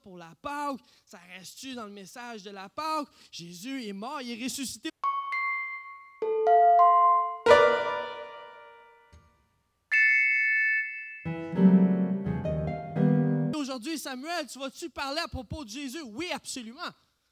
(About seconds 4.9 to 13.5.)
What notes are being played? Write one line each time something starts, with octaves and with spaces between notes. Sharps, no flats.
C#6
C7
A4
F5
C6
A#4 B4 D5
A6 C7 C#7 E7
E3
C#3 F#3 G3 A3 A#3 C4
E2 C#3 F3
D#2 D#5
F5
D#3 G3 A#3 B3